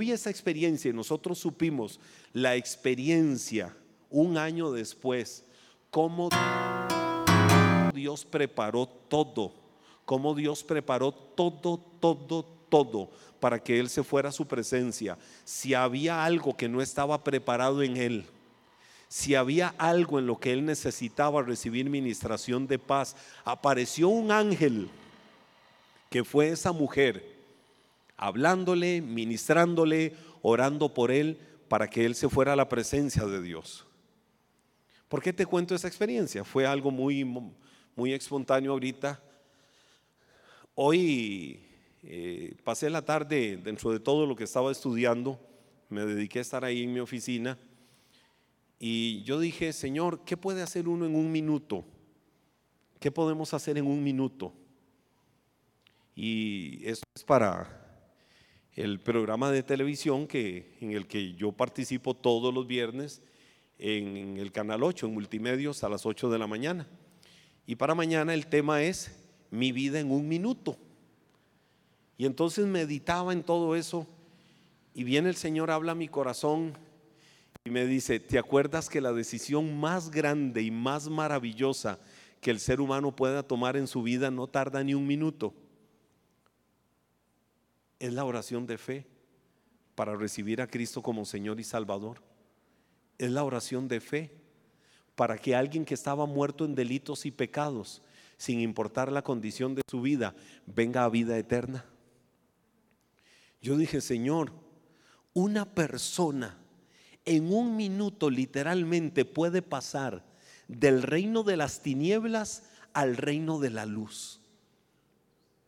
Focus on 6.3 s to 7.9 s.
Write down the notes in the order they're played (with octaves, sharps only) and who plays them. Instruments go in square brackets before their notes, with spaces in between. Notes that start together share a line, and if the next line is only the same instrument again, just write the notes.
[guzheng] B2 F#3 F4
E4
F2 G#2 E4 F#4 C#5 B5
F2 D#4 G4 G#4 D5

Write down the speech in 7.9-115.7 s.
Dios preparó todo, cómo Dios preparó todo, todo, todo para que Él se fuera a su presencia. Si había algo que no estaba preparado en Él, si había algo en lo que él necesitaba recibir ministración de paz, apareció un ángel que fue esa mujer, hablándole, ministrándole, orando por él para que él se fuera a la presencia de Dios. ¿Por qué te cuento esa experiencia? Fue algo muy, muy espontáneo ahorita. Hoy eh, pasé la tarde dentro de todo lo que estaba estudiando, me dediqué a estar ahí en mi oficina y yo dije, Señor, ¿qué puede hacer uno en un minuto? ¿Qué podemos hacer en un minuto? Y esto es para el programa de televisión que, en el que yo participo todos los viernes en el Canal 8, en Multimedios, a las 8 de la mañana. Y para mañana el tema es mi vida en un minuto. Y entonces meditaba en todo eso y viene el Señor, habla a mi corazón y me dice, ¿te acuerdas que la decisión más grande y más maravillosa que el ser humano pueda tomar en su vida no tarda ni un minuto? Es la oración de fe para recibir a Cristo como Señor y Salvador. Es la oración de fe para que alguien que estaba muerto en delitos y pecados, sin importar la condición de su vida, venga a vida eterna. Yo dije, Señor, una persona en un minuto literalmente puede pasar del reino de las tinieblas al reino de la luz.